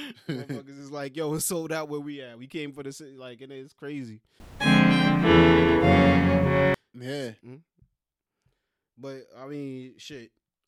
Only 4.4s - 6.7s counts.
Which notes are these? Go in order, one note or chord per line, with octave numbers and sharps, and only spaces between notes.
D3 F3 G#3 C4 G#5
G5
E2 C#3 E3 A3
F2 C#3 F#3 A#3 C#4 F5
C#3 F#3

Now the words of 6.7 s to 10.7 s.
Yeah. But I mean, shit.